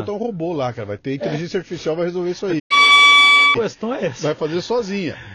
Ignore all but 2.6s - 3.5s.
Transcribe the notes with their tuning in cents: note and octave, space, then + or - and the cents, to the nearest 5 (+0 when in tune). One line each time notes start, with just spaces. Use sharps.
D6 -40